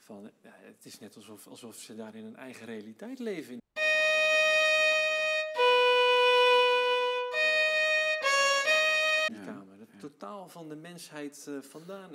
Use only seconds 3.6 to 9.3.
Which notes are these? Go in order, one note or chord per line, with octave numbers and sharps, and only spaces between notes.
D#5
B4
D#5
C#5
D#5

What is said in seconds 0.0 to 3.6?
Van, ja, het is net alsof, alsof ze daar in een eigen realiteit leven in